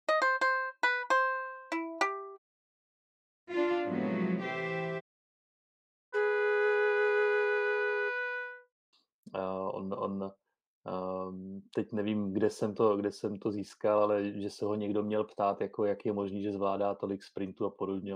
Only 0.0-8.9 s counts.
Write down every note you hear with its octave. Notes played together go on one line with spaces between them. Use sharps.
D#5
C5
C5
B4
C5
E4
G4
D4 F4
A2 C3 F3 F#3 G#3 B3
E3 G4 C5 E5
G#4 B4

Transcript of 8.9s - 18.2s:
uh, on, on uh, teď nevím, kde jsem, to, kde jsem to získal, ale že se ho někdo měl ptát, jako jak je možný, že zvládá tolik sprintů a podobně.